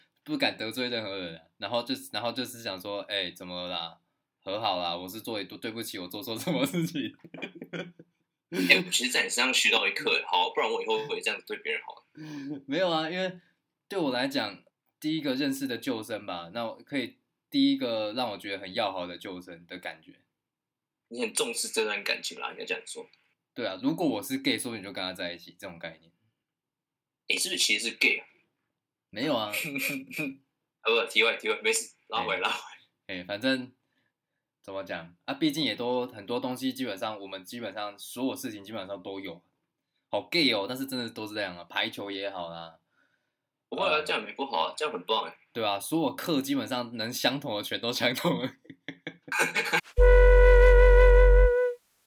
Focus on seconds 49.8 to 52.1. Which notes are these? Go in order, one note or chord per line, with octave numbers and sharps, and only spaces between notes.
F#1 B4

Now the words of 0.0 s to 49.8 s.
不敢得罪任何人，然后就然后就是想说，哎、欸，怎么了啦？和好啦，我是做一对对不起，我做错什么事情？哎、欸，其实在你身上学到一课，好，不然我以后会这样子对别人好。没有啊，因为对我来讲，第一个认识的旧生吧，那我可以第一个让我觉得很要好的旧生的感觉。你很重视这段感情啦，应该这样说。对啊，如果我是 gay，说不定就跟他在一起，这种概念。你是不是其实是 gay 啊？没有啊，啊不，题外题外，没事，拉回拉回。哎、反正怎么讲啊？毕竟也都很多东西，基本上我们基本上所有事情基本上都有，好 gay 哦，但是真的都是这样啊，排球也好啦。不会啊，这样没不好啊，这样很棒哎。对啊，所有课基本上能相同的全都相同了。